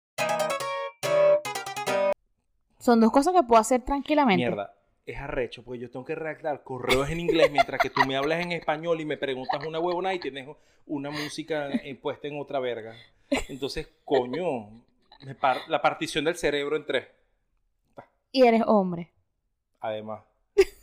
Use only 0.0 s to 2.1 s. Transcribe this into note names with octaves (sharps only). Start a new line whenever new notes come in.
E3 A#3 D#4 E5 G#5
E5 G#5
D#5 G5
C#5 E5
A#4 C#5
D#3 G3 C#4 E4
G#4 B4
G4 A#4
G4
G#4
G3 B3 D#4 G4 A#4